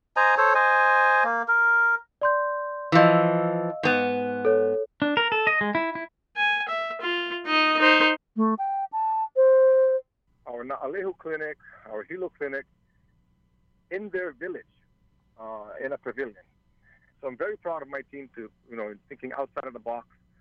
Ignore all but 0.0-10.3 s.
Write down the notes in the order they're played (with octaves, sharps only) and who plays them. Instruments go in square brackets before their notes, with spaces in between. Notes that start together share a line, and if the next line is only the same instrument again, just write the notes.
[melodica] C5 D#5 G#5 A#5
A4 C5 C#5
C5 D#5 G#5
A#3
A#4
[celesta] D5 C6 G6
[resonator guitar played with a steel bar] E3 F3 [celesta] D#5 F5 E6
[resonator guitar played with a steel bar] G#2 B3
[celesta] A4 C#5
[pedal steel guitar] D4
A#4
A4
D#5
G#3
E4
E4
[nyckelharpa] G#5
E5
F4
D#4 D#5
D#4 C5
[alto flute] A3
G5
A5
C5